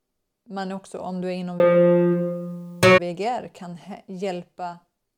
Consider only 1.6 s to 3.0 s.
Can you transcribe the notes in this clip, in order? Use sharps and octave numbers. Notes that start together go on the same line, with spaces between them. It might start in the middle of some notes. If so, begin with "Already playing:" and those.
Already playing: F3
F#3